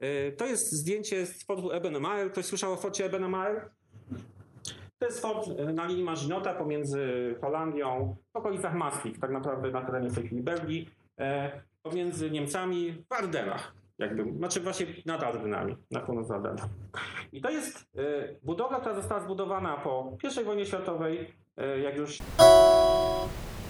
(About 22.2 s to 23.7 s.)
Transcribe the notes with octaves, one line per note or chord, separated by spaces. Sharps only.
E4 F#4 C#5 E5